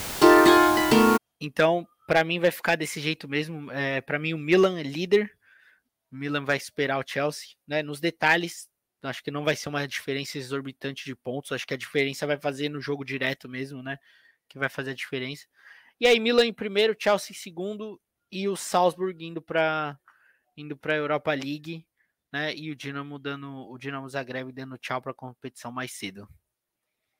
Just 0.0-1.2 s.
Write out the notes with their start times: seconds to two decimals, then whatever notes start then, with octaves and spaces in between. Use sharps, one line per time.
0.22 D#4 F4 G4 A4
0.46 F4 F#5 G#5
0.77 B5
0.91 A3 B3 A#4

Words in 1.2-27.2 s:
então, para mim vai ficar desse jeito mesmo. É, para mim o Milan é líder, o Milan vai esperar o Chelsea, né? Nos detalhes, acho que não vai ser uma diferença exorbitante de pontos. Acho que a diferença vai fazer no jogo direto mesmo, né? Que vai fazer a diferença. E aí, Milan em primeiro, Chelsea em segundo e o Salzburg indo para indo para Europa League, né? E o Dinamo dando o Dinamo Zagreb dando tchau para a competição mais cedo.